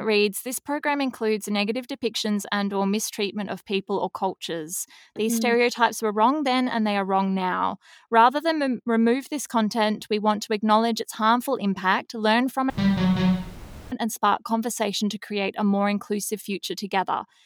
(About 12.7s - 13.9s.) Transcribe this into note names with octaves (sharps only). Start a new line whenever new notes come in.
G3
F#3
F#3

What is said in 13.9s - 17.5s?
it and spark conversation to create a more inclusive future together